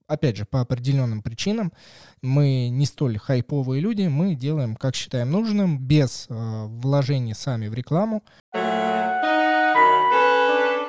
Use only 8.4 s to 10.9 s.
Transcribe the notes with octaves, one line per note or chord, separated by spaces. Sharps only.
A#2 F#3 A3 F#5
D#4
F#2 D#3 B5
C#4 A4 B4
D4